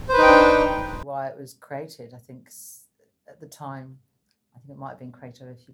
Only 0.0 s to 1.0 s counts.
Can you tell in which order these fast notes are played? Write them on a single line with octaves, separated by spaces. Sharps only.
C5 B4 D#4 G5 D4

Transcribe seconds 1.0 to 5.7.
why it was created. I think at the time, I think it might have been created over a few